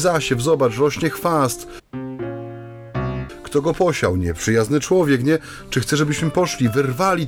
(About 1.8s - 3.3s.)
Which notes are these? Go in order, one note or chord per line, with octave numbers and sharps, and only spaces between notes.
C3
A#2 C#4
C2 B2